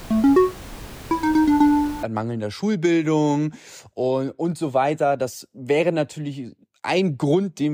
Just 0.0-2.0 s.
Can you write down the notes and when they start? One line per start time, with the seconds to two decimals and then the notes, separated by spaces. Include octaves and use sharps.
0.10 A3
0.24 C#4
0.36 F#4
1.11 E4
1.23 D#4
1.35 D#4
1.47 D4
1.60 D4